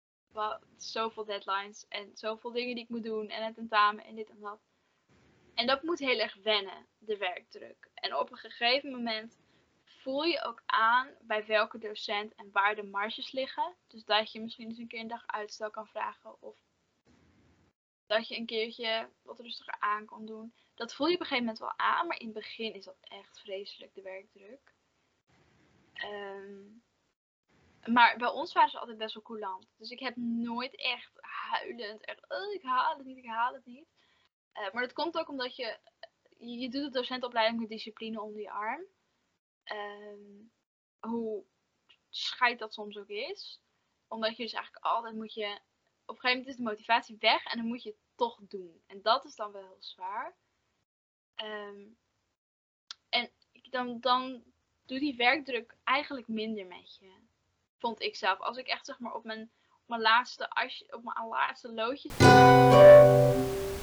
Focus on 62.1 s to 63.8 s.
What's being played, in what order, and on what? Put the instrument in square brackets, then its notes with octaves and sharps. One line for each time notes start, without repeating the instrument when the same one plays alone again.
[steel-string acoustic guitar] C3 B4 F#5
[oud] G4 C#5 D5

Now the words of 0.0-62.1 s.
wat, zoveel deadlines en zoveel dingen die ik moet doen en het tentamen en dit en dat. En dat moet heel erg wennen, de werkdruk. En op een gegeven moment voel je ook aan bij welke docent en waar de marges liggen. Dus dat je misschien eens een keer een dag uitstel kan vragen of dat je een keertje wat rustiger aan kan doen. Dat voel je op een gegeven moment wel aan, maar in het begin is dat echt vreselijk, de werkdruk. Ehm, maar bij ons waren ze altijd best wel coulant. Dus ik heb nooit echt huilend, echt, "Oh, ik haal het niet, ik haal het niet. Eh, maar dat komt ook omdat je, je, je doet de docentopleiding met discipline onder je arm. Ehm, hoe scheid dat soms ook is. Omdat je dus eigenlijk altijd moet je, op een gegeven moment is de motivatie weg en dan moet je het toch doen. En dat is dan wel heel zwaar. Ehm, en dan, dan doet die werkdruk eigenlijk minder met je. Vond ik zelf. Als ik echt zeg maar op mijn, op mijn laatste asje, op mijn laatste loodje